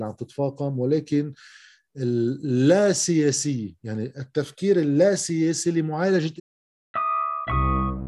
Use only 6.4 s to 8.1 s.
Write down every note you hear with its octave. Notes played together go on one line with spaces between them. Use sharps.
E5 D6 D#6
C2 E5 C#6 D#6